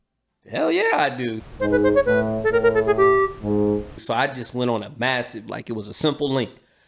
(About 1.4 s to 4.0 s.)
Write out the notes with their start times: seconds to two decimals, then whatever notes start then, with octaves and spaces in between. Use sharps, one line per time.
1.60 G#2 C5
1.71 B4
1.83 C5
1.95 C#5
2.06 A2 B4
2.44 A4
2.51 A2 A#4
2.63 A#4
2.74 A4
2.86 G#4
2.97 G4
3.42 G#2